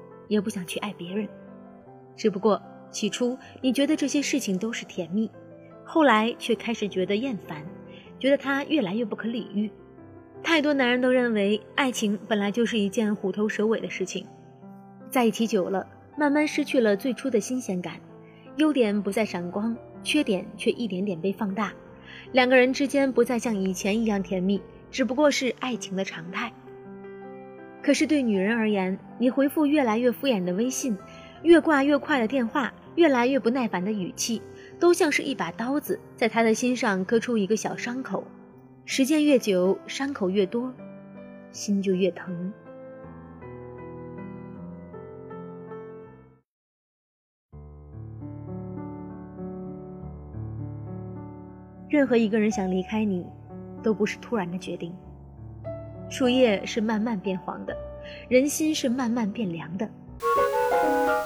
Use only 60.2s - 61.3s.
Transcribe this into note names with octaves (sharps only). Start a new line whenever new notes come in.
A#4 C#6
G#4 B4 C#5
B4 A5
C5 F5 G#5
C#4 D#4
D#5 D6 F6